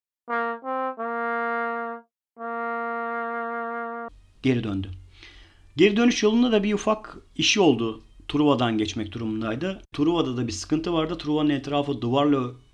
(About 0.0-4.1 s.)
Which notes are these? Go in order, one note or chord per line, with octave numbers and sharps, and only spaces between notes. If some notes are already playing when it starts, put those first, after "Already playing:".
A#3
C4
A#3
A#3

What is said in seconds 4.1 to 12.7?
geri döndü. Geri dönüş yolunda da bir ufak işi oldu. Truva'dan geçmek durumundaydı. Truva'da da bir sıkıntı vardı. Truva'nın etrafı duvarla